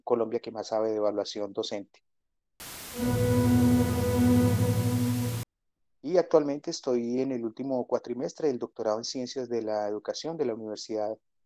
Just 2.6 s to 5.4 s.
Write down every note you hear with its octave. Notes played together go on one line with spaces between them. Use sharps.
G#1 F2 A#2 B3